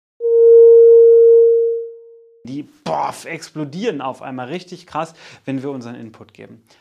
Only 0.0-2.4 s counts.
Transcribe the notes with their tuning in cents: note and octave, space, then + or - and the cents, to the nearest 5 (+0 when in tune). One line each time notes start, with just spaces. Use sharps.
A#4 -15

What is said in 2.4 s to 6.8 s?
Die boff, explodieren auf einmal richtig krass, wenn wir unseren Input geben.